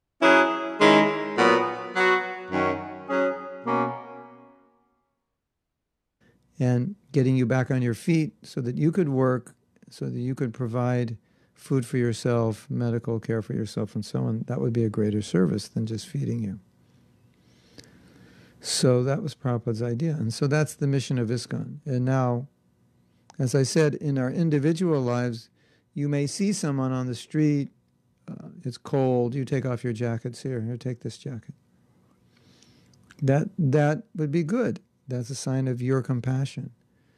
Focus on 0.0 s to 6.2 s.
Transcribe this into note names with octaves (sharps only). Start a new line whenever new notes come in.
F#3 C#4 E4 G#4
D#3 G#3 C#4 E4
A#2 F#3 B3
F#3 B3 F#4
F#2 D#3 F#3 C#4
F#3 C#4 G#4
B2 A#3 C#4